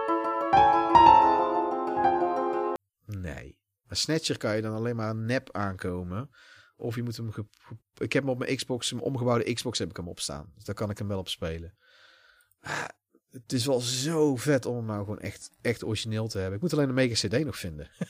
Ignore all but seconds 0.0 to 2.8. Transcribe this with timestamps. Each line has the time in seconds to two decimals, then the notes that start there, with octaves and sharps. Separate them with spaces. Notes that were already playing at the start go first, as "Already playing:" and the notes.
Already playing: A4 C#5
0.08 E4
0.24 E4
0.41 C#5
0.53 G5
0.57 A4 G#5
0.73 E4
0.89 E4
0.95 A#5
1.06 C4 A5
1.22 G#3
1.38 F3
1.55 F3
1.71 C4
1.87 G#3
1.97 G#5
2.04 F3 G5
2.20 F3
2.36 C4
2.53 G#3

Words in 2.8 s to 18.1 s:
Nee. Maar Snatcher kan je dan alleen maar nep aankomen. Of je moet hem... Ik heb hem op mijn Xbox, mijn omgebouwde Xbox heb ik hem op staan. Dus daar kan ik hem wel op spelen. Maar het is wel zo vet om hem nou gewoon echt, echt origineel te hebben. Ik moet alleen een Mega CD nog vinden.